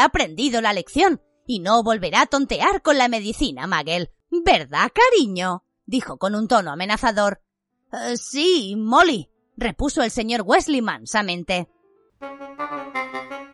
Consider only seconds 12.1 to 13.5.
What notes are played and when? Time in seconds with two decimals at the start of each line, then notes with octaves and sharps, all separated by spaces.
12.22 C#4
12.40 C#4
12.59 D4
12.71 D4
12.77 C#4
12.95 C4
13.13 C4
13.31 C#4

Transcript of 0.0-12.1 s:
aprendido la lección y no volverá a tontear con la medicina, Magel. ¿Verdad, cariño? dijo con un tono amenazador. Eh, sí, Molly, repuso el señor Wesley mansamente.